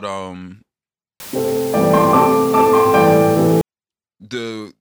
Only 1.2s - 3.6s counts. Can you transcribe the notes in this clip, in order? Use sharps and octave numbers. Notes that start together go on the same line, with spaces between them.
C3 A3 C4
A2 E3 G3 C4 D5 G5
G5 C6
C3 A3 C4 A5 D6
A2 A3 C4 A5 D6
G5 C6
A2 E3 G3 D5 G5
C3 E3 A3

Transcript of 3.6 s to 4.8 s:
the